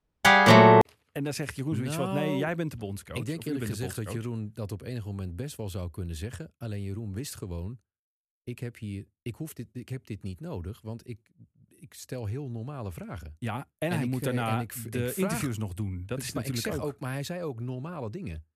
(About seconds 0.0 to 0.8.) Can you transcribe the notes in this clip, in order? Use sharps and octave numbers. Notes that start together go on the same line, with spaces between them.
G3 G4 G#4 F5 F#5
A#2 F#3 A3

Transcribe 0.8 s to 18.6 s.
En dan zegt Jeroen zoiets van: Nou, Nee, jij bent de bondscoach. Ik denk eerlijk gezegd dat. Jeroen dat op enig moment best wel zou kunnen zeggen. Alleen Jeroen wist gewoon, ik heb hier, ik hoef dit, ik heb dit niet nodig, want ik, ik stel heel normale vragen. Ja, en, En hij ik, moet eh, daarna en ik- ik de vraag- interviews nog doen. Dat is maar ik natuurlijk zeg ook. ook, maar hij zei ook normale dingen.